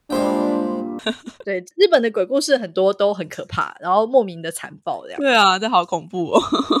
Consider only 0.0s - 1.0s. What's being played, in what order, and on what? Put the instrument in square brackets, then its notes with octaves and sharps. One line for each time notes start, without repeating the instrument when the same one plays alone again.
[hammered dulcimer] G2 A#2 G3 [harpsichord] G#3 C5 G5 [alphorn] D4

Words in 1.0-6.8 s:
对，日本的鬼故事很多都很可怕，然后莫名的残暴这样。对啊，这好恐怖哦。